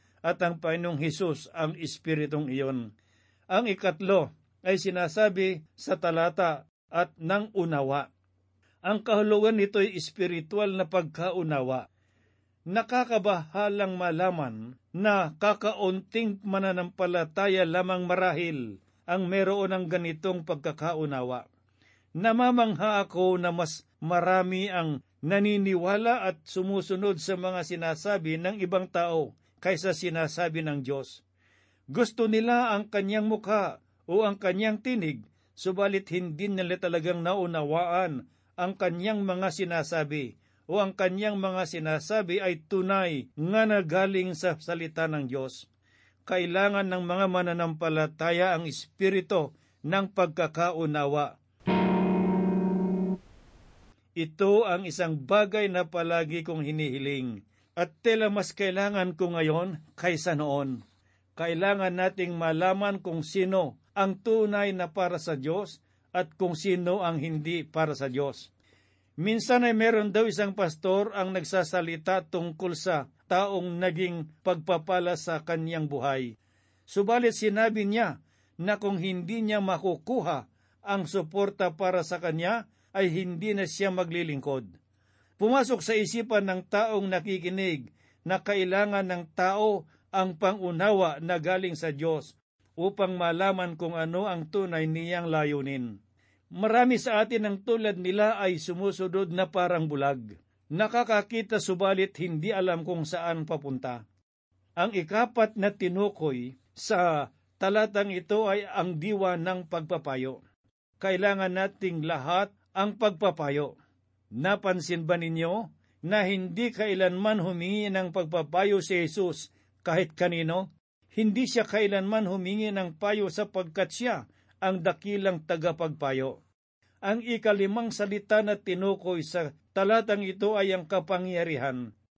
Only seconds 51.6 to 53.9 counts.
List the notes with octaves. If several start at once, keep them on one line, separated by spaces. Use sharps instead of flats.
F#3 G3 A3 D#4 F4 A#4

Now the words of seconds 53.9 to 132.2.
ito ang isang bagay na palagi kong hinihiling. At tela mas kailangan ko ngayon kaysa noon. Kailangan nating malaman kung sino ang tunay na para sa Diyos at kung sino ang hindi para sa Diyos. Minsan ay meron daw isang pastor ang nagsasalita tungkol sa taong naging pagpapala sa kanyang buhay. Subalit sinabi niya na kung hindi niya makukuha ang suporta para sa kanya, ay hindi na siya maglilingkod. Pumasok sa isipan ng taong nakikinig na kailangan ng tao ang pangunawa na galing sa Diyos upang malaman kung ano ang tunay niyang layunin. Marami sa atin ang tulad nila ay sumusunod na parang bulag. nakakakita subalit hindi alam kung saan papunta. Ang ikapat na tinukoy sa talatang ito ay ang diwa ng pagpapayo. Kailangan nating lahat ang pagpapayo. Napansin ba ninyo na hindi kailanman humingi ng pagpapayo si Jesus kahit kanino? Hindi siya kailanman humingi ng payo sapagkat siya ang dakilang tagapagpayo. Ang ikalimang salita na tinukoy sa talatang ito ay ang kapangyarihan.